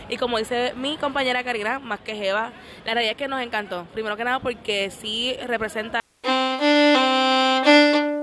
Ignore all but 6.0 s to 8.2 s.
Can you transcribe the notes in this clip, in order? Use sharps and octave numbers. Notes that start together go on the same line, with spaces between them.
C4
D4
C4
D4